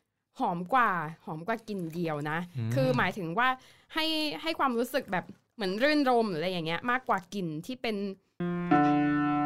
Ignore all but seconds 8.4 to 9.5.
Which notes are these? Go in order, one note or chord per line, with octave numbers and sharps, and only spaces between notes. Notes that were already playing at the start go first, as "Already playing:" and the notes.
Already playing: F3
D3